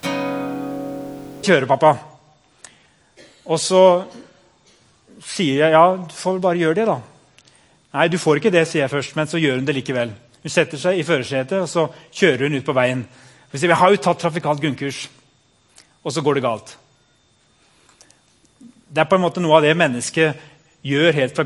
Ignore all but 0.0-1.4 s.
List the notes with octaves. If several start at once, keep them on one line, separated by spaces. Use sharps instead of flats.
C#3 F#3 B3 C#4 D#4